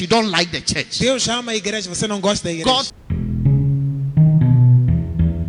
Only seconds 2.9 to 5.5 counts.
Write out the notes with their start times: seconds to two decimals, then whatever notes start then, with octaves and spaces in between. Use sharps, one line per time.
3.10 E1
3.45 C#3
4.17 D#3
4.41 B2
4.88 E2
5.19 E2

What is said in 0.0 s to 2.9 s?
you don't like the church. Deus ama a igreja, você não gosta da igreja. God